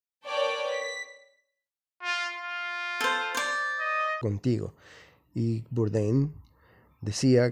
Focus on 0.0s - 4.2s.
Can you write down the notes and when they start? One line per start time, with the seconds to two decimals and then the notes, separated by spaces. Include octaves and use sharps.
0.24 A#4 B4 C#5 D5 G5 A5
0.68 B6
2.03 F4
2.34 F4
3.01 A4 C5
3.35 C5 D5
3.79 D#5